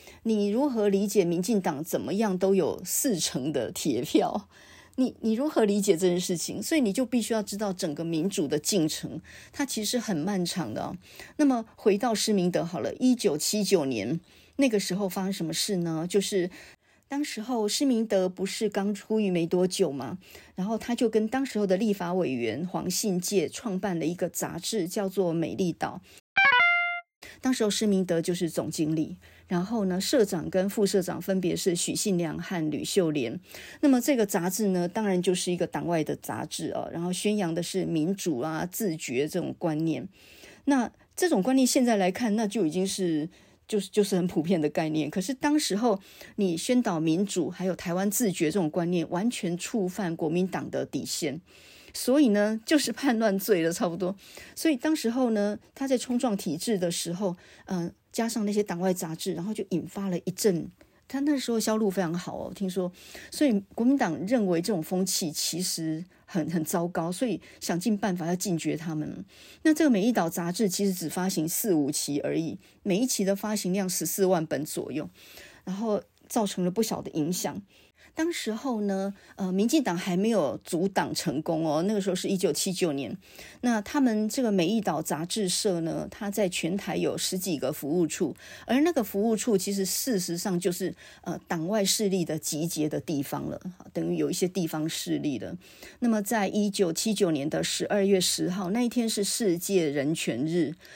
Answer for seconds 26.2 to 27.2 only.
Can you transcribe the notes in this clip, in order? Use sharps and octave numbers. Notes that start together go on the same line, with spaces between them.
G5
C#5
B4
F5